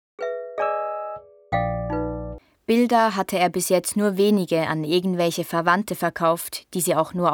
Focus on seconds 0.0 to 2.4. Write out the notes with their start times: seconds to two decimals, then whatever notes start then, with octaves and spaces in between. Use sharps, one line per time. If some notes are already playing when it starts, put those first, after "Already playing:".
0.19 G#4 B4 E5
0.58 G#4 D5 D#5 G#5 D6 E6
1.52 A#1 D5 F5 G5 D#6
1.90 D#4 F4 B4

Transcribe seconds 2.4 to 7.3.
Bilder hatte er bis jetzt nur wenige an irgendwelche Verwandte verkauft, die sie auch nur